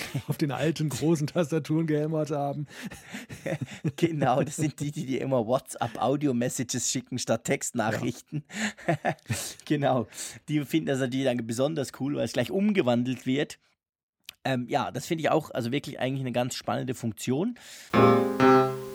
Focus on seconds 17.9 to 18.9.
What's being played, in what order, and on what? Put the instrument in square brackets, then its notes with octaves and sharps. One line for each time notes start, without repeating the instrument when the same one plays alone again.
[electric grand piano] A#2 [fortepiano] G#3 C4 G4
[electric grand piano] C3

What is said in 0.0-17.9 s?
auf den alten großen Tastaturen gehämmert haben. genau, das sind die, die dir immer WhatsApp-Audio-Messages schicken statt Textnachrichten. Ja. genau, die finden das natürlich dann besonders cool, weil es gleich umgewandelt wird. Ähm, ja, das finde ich auch, also wirklich eigentlich eine ganz spannende Funktion.